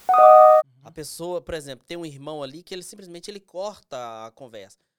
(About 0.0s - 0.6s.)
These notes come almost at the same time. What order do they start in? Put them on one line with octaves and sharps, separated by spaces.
F#5 D#6 D#5 D6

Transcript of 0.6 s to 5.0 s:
A pessoa, por exemplo, tem um irmão ali que ele simplesmente ele corta a conversa.